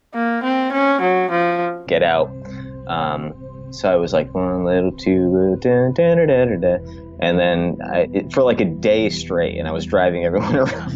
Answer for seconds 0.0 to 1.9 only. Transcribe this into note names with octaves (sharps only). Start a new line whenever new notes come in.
A#3
C4
C#4
F#3
F3